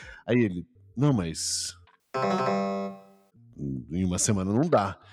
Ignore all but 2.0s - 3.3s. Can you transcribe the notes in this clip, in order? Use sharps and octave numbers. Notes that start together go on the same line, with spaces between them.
C3
G2
F#3
C3
G2